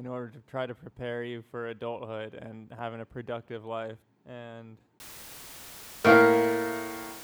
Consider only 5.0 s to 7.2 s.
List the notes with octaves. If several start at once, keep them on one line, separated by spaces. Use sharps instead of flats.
A2 A#3 A#4 E5 F5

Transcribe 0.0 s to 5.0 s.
order to try to prepare you for adulthood and having a productive life. And